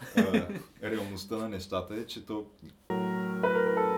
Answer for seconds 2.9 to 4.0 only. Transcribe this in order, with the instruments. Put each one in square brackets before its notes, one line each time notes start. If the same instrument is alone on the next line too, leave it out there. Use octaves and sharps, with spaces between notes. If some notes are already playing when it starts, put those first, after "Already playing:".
Already playing: [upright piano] A2 F#3 A#4
B4
A#4
A#4
A4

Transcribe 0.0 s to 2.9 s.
А, реалността на нещата е, че то